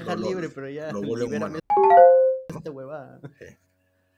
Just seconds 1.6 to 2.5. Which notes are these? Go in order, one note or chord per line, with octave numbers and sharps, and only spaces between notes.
G#5
G4
A5
F5
C5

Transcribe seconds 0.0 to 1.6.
dejar libre, pero ya, libérame